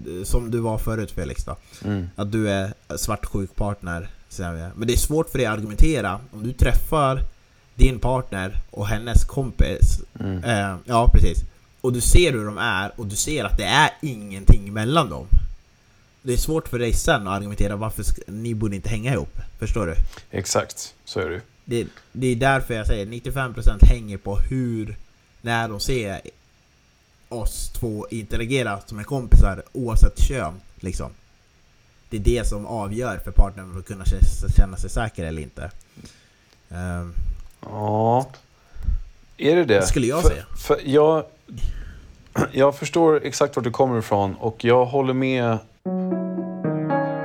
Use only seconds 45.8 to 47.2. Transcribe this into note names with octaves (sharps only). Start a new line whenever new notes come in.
F#3
E4
E4
D#3
C#4